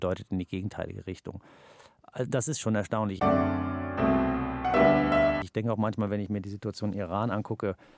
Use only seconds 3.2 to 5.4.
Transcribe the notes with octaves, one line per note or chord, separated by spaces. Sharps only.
F#2 D3 A3 C4 D5 F#5
C2 B2 A3 C4
F#5
D2 D3 G3 B3 E5
E5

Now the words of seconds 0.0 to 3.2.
deutet in die gegenteilige Richtung. Das ist schon erstaunlich.